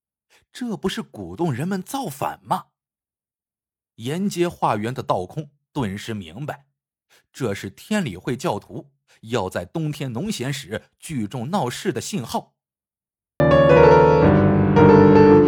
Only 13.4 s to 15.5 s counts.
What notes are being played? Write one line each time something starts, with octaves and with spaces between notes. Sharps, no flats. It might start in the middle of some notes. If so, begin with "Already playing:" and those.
Already playing: D#2 C#3 F3 D5
C#5
D#2 C#3 F3 B4
A#4
A4
A#4
G#1 G2 D3 G3
G#1 G2 D3 G3 A#4
A4
A4
D3 F3